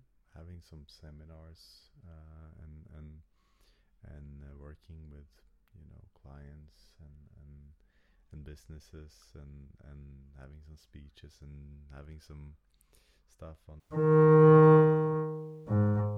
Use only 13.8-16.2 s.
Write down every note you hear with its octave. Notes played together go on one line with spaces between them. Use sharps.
D#3
G#2